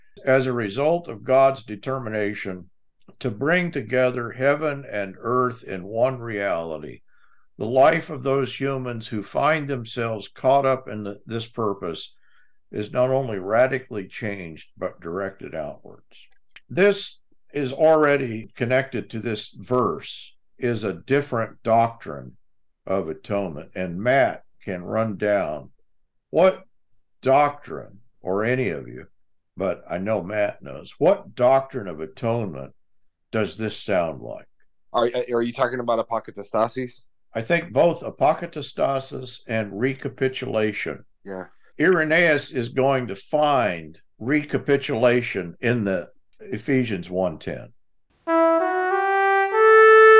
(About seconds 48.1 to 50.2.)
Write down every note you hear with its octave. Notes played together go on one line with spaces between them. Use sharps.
E4
F#4
G4
A4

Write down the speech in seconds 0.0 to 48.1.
As a result of God's determination to bring together heaven and earth in one reality, the life of those humans who find themselves caught up in the, this purpose is not only radically changed, but directed outwards. This is already connected to this verse, is a different doctrine of atonement. And Matt can run down what doctrine, or any of you, but I know Matt knows, what doctrine of atonement does this sound like? Are, are you talking about apokatastasis? I think both apokatastasis and recapitulation. Yeah. Irenaeus is going to find recapitulation in the Ephesians 1:10.